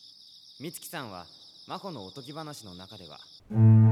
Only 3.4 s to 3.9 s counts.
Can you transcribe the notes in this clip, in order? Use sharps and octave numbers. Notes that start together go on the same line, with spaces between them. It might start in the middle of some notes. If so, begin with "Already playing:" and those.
A2